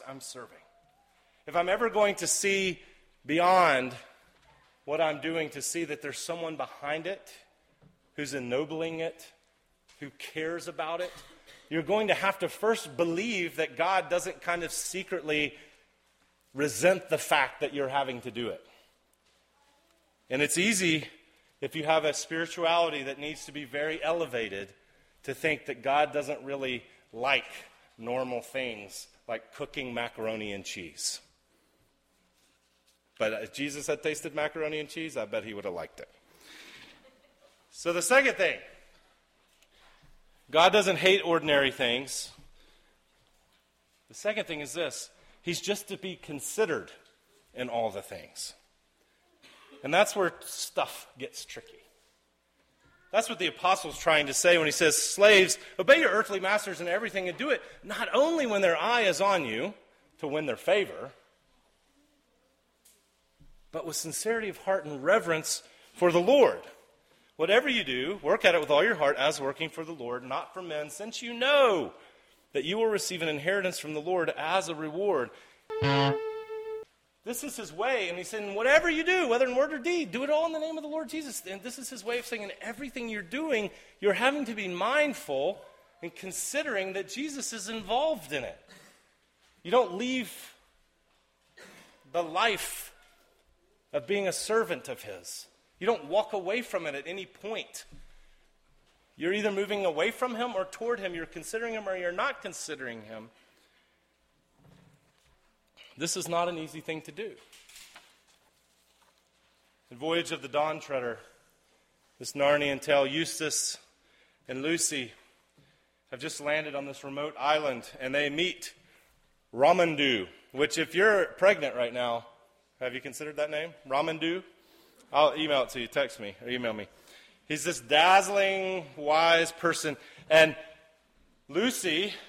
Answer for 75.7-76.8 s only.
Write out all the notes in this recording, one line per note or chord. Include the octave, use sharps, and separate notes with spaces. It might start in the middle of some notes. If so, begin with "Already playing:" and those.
Already playing: A4
C#3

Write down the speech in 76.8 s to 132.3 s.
This is his way. And he said, whatever you do, whether in word or deed, do it all in the name of the Lord Jesus. And this is his way of saying, in everything you're doing, you're having to be mindful and considering that Jesus is involved in it. You don't leave the life of being a servant of his. You don't walk away from it at any point. You're either moving away from him or toward him. You're considering him or you're not considering him. This is not an easy thing to do. The voyage of the Dawn Treader, this Narnian tale, Eustace and Lucy have just landed on this remote island and they meet Ramandu, which, if you're pregnant right now, have you considered that name? Ramandu? I'll email it to you. Text me or email me. He's this dazzling, wise person. And Lucy